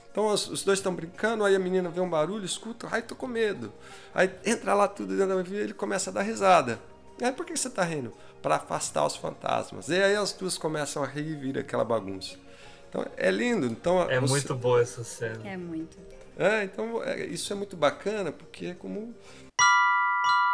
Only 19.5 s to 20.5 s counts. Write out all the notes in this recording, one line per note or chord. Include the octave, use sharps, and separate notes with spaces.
B5 D6 F6 B6
B5 D6 F6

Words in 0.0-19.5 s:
Então os, os dois estão brincando, aí a menina vê um barulho, escuta, ai tô com medo. Aí entra lá tudo dentro da minha vida, ele começa a dar risada. Aí por que você está rindo? Para afastar os fantasmas. E aí as duas começam a rir e vira aquela bagunça. Então é lindo. Então É você- muito boa essa cena. É muito. É, então é, isso é muito bacana porque é como